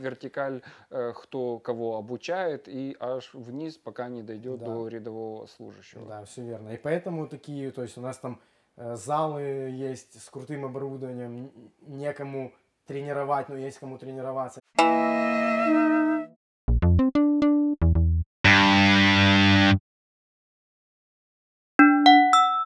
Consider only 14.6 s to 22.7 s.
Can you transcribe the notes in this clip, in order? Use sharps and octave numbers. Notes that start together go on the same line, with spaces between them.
E3 A#3 D#5 E5
D#4
A#1
F2
C4
D4
D4
E2
E2
G2
D4
F#5
E6